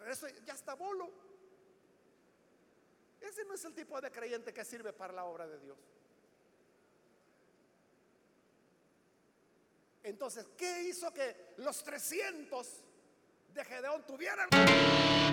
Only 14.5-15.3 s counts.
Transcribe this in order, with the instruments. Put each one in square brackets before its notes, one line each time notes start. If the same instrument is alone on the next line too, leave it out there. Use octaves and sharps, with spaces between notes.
[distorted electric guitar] F#3 G#4 [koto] A3 C#4
[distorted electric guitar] D3 E4 [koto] F4 A4 A#4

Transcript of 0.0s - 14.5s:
resto ya está bolo. Ese no es el tipo de creyente que sirve para la obra de Dios. Entonces, ¿qué hizo que los 300 de Gedeón tuvieran